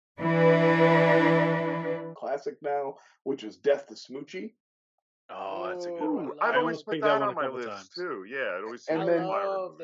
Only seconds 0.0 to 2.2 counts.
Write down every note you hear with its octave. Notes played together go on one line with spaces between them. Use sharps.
E3 D4 B4